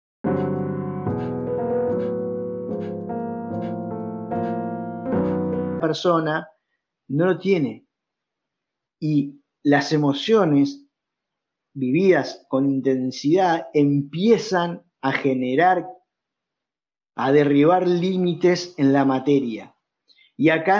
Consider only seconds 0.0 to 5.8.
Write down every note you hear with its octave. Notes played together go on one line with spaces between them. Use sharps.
G2 D3 F#3 C4
E2 B2 F#3
B3
A#3
B3
A2 F#3
G#2 F3
A#3
A2 F3
A3
A2 F3 A#3
C4
F#2 D#3 F#3 B3
B3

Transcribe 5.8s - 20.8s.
persona, no lo tiene. Y las emociones vividas con intensidad empiezan a generar, a derribar límites en la materia. Y acá